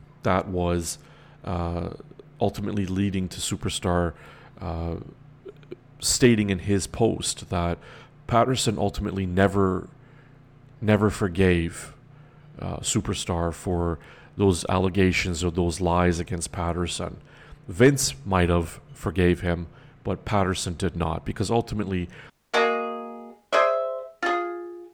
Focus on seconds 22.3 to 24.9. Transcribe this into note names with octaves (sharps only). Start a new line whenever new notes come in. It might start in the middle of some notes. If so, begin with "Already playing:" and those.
G#3 A#3 F#4 G#4
G#4 C5 D5 E5
F4 G#4